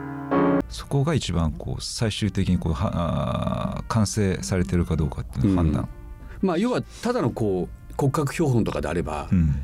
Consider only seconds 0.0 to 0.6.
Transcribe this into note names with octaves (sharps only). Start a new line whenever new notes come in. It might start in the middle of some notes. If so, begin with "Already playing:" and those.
Already playing: D#2 C#3
F2 D3 F3 G#3 C#4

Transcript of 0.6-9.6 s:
そこが一番こう最終的にこうは完成されてるかどうかっていう判断、まあ要はただのこう骨格標本とかであれば、うん。